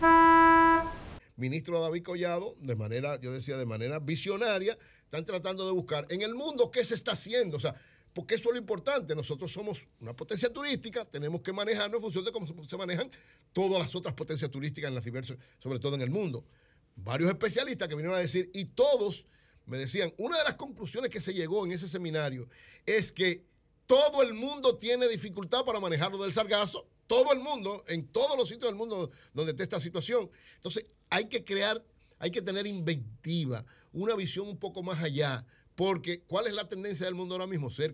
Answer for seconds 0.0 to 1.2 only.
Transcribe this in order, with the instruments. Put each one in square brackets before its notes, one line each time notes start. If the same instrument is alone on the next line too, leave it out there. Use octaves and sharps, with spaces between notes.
[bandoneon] E4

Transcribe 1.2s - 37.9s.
ministro David Collado, de manera, yo decía, de manera visionaria, están tratando de buscar en el mundo qué se está haciendo. O sea, porque eso es lo importante. Nosotros somos una potencia turística, tenemos que manejarnos en función de cómo se manejan todas las otras potencias turísticas en las diversas, sobre todo en el mundo. Varios especialistas que vinieron a decir, y todos me decían, una de las conclusiones que se llegó en ese seminario es que todo el mundo tiene dificultad para manejar lo del sargazo, todo el mundo, en todos los sitios del mundo donde está esta situación. Entonces, hay que crear, hay que tener inventiva, una visión un poco más allá, porque ¿cuál es la tendencia del mundo ahora mismo? Ser